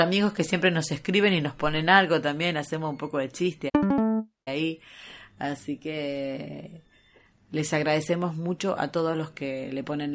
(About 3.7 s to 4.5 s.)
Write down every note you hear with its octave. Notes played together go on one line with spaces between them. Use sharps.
D4
G3
C#4
A3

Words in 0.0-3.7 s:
amigos que siempre nos escriben y nos ponen algo también, hacemos un poco de chiste